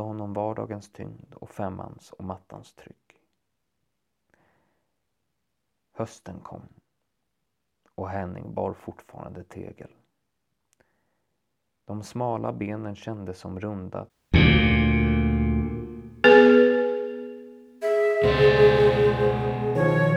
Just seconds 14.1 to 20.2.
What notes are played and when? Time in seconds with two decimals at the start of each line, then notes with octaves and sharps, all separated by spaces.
14.34 D2 A#2
16.24 B3 G#4 B4
17.82 G#4 E5
18.23 C#2 B2 G#3 C5 D5
19.75 D#3 F3 C#5